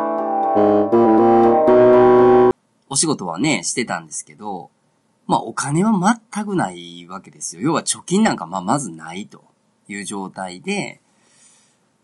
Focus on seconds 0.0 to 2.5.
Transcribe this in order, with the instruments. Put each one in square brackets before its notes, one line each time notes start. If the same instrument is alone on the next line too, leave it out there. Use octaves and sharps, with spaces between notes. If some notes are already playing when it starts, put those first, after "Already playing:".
Already playing: [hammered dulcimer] E3 A3 D4
G4
A3
[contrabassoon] G#2
[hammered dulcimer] D4
[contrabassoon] A#2 [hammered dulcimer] G3
[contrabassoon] A2
[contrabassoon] A#2 [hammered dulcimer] C4
[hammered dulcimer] D#3
[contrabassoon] B2 [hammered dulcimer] D#4
[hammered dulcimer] G3
C4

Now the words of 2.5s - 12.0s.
お仕事はね、してたんですけど、まあ、お金は全くないわけですよ。要は貯金なんか、まあ、まずないという状態で、